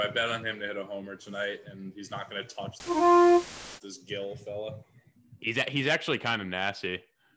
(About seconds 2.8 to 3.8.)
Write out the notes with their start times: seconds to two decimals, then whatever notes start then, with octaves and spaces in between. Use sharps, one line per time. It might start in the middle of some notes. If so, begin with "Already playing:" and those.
2.89 F4
2.94 D#4
2.99 F4